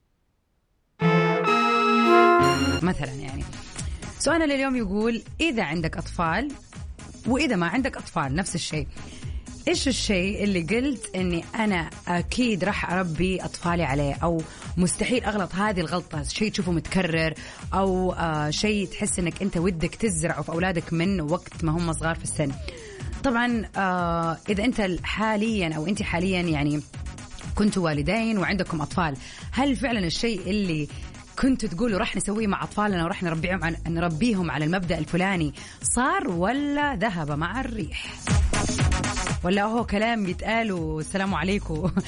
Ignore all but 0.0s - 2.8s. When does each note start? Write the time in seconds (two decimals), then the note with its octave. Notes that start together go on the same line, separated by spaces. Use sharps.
1.01 E3 F3 A4
1.47 A#3 G#4 E6
2.05 F4
2.39 F2 C#3 F6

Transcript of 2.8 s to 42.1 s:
مثلا يعني. سؤالنا لليوم يقول إذا عندك أطفال وإذا ما عندك أطفال نفس الشيء. إيش الشيء اللي قلت إني أنا أكيد راح أربي أطفالي عليه أو مستحيل أغلط هذه الغلطة شيء تشوفه متكرر أو آه شيء تحس إنك أنت ودك تزرعه في أولادك من وقت ما هم صغار في السن طبعا آه إذا أنت حاليا أو أنت حاليا يعني كنتوا والدين وعندكم أطفال هل فعلا الشيء اللي كنتوا تقولوا راح نسويه مع أطفالنا وراح نربيهم نربيهم على المبدأ الفلاني صار ولا ذهب مع الريح؟ ولا هو كلام يتقال والسلام عليكم.